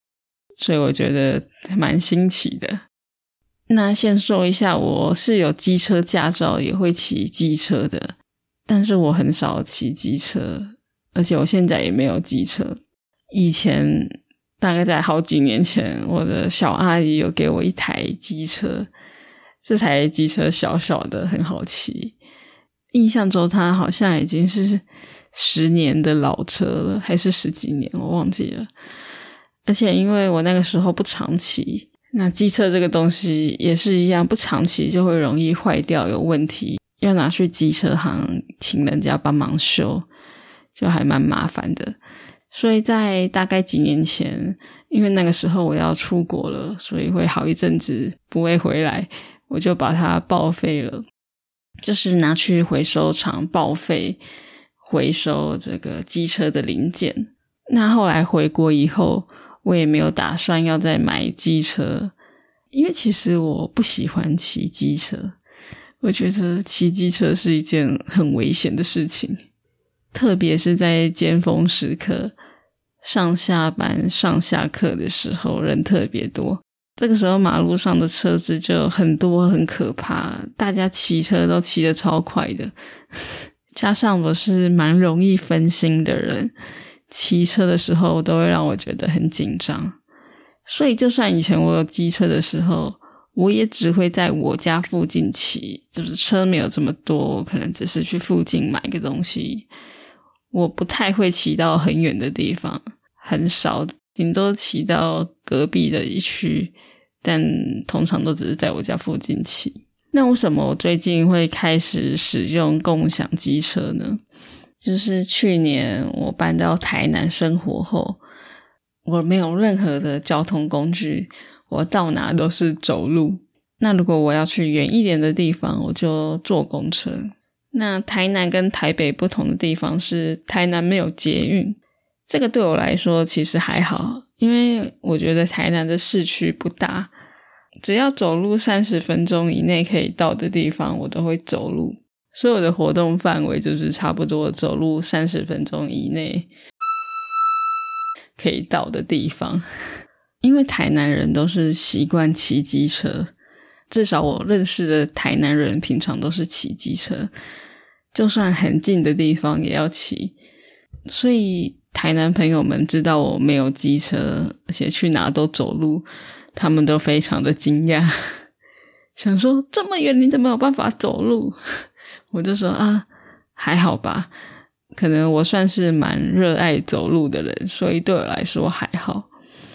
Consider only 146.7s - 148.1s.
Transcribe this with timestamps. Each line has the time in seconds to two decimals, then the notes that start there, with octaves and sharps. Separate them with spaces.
146.81 E6